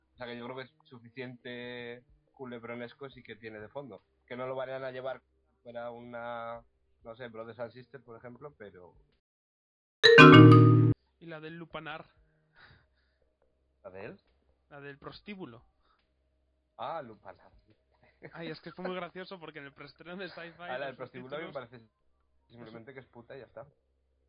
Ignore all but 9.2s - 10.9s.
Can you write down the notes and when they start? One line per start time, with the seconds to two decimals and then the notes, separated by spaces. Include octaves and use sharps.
10.04 A4 A#4
10.18 D#3 C4 D4 F#4 E6 F6
10.33 A#2 D#3 D#4
10.52 D#6